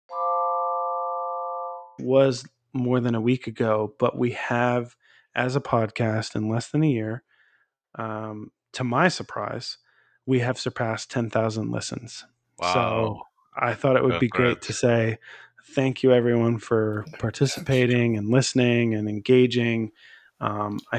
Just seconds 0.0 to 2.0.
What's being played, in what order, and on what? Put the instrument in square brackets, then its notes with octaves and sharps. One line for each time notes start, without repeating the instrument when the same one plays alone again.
[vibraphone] C5 F5 A5 B5 C6 D6